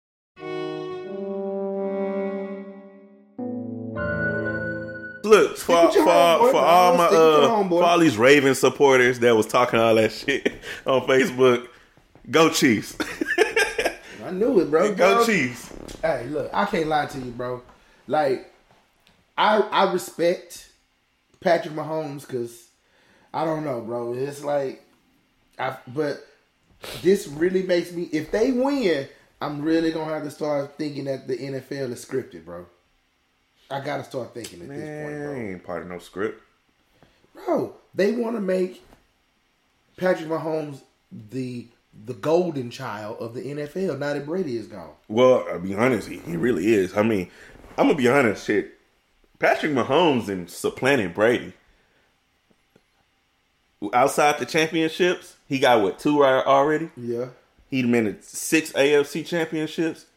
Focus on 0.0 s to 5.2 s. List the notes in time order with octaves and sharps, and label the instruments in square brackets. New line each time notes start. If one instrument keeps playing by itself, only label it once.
[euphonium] D#3 [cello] F#4
[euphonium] G3 [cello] G#3
[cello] G#3 C#4
[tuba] A2 [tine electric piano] B3 C#4
[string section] E2 [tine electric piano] D5 C6 F6 [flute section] F#6
[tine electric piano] C5